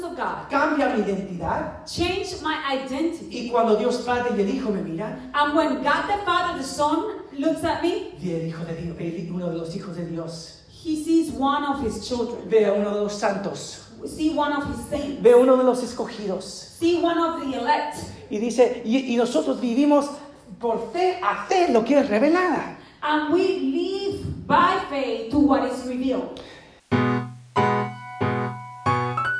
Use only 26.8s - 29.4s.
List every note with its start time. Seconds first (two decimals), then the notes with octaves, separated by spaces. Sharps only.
26.92 B2 G#3 B3
27.56 B2 G#3 B3 F#5 B5
28.21 B2 G#3 B3
28.86 B2 B3 G#5 C#6
29.17 E6
29.25 F#6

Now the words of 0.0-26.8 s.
of God, cambia mi identidad. changed my identity. Y cuando Dios Padre y el Hijo me miran, And when God the Father, the Son, looks at me, y el Hijo de Dios, el- uno de los hijos de Dios, He sees one of his children. ve a uno de los santos, See one of his saints. ve uno de los escogidos. See one of the elect. Y dice, y, y nosotros vivimos por fe a fe lo que es revelada. And we live by faith to what is revealed.